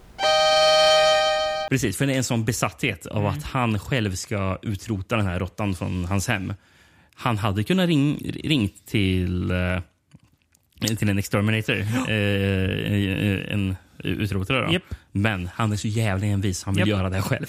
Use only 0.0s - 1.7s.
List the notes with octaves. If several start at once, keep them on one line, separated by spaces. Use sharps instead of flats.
D#5 G5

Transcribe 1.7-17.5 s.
Precis, för det är en sån besatthet av Mm. att han själv ska utrota den här råttan från hans hem. Han hade kunnat ring, ringt till, eh, till en exterminator, eh, en utrotare. Då. Japp. Men han är så jävla envis, han vill Japp. göra det här själv.